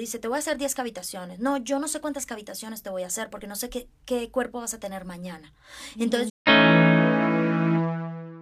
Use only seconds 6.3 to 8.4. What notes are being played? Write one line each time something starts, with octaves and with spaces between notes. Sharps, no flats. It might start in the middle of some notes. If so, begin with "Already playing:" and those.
E3 A3 C#4 D#4